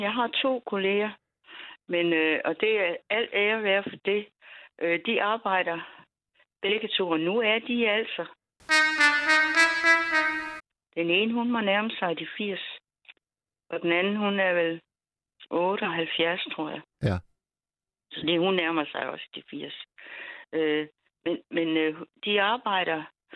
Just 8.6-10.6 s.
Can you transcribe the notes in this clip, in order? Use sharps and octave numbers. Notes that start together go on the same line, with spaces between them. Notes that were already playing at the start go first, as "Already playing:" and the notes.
D#4
D4
D#4
E4
E4
D#4